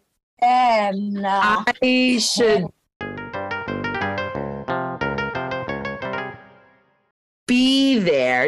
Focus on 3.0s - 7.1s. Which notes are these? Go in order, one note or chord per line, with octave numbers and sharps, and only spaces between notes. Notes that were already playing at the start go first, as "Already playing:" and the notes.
G1 G#4
A#4
G2 G3 C5
A#4
G1 C5
A#4
G4
G2 G3 G#4
C5
C#2
C3 F3
C#2 A#4
A#4
C3 F3 C5
C5
C#2 C#5
C#5
C3 G3 C5
A#4
G#4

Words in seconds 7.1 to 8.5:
be there.